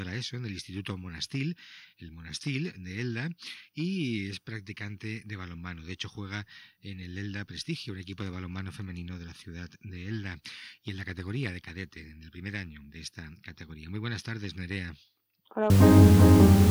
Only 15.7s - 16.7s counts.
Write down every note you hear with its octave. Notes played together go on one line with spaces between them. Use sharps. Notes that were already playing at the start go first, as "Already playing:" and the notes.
Already playing: G2
F#2 C4 D#4 G#4
F2 G#3
C4 D#4 G#4
G3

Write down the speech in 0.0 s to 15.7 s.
de la ESO en el Instituto Monastil, el Monastil de Elda, y es practicante de balonmano. De hecho, juega en el Elda Prestigio, un equipo de balonmano femenino de la ciudad de Elda, y en la categoría de cadete, en el primer año de esta categoría. Muy buenas tardes, Nerea. Hola,